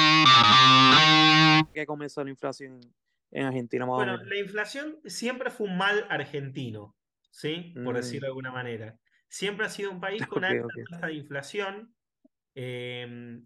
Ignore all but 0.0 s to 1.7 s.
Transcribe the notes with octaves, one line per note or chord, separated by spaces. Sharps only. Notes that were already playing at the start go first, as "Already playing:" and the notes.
Already playing: D#3
C3
A#2
G#2
C3
D3
D#3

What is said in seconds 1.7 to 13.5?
que comenzó la inflación en Argentina? bueno, la inflación siempre fue un mal argentino. ¿Sí? Por decirlo de mm. alguna manera. Siempre ha sido un país con alta tasa de inflación. Em,